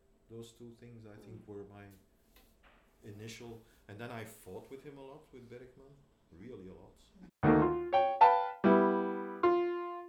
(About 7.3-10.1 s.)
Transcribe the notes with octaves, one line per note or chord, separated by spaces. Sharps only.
D2 D#3 A3 A#3
F4
C#5 G5
B4 F5 G5 A5 B5
G3 B3 E4
F4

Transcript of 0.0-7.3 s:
those two things i think Mm. were my initial and then i fought with him a lot with bergman really a lot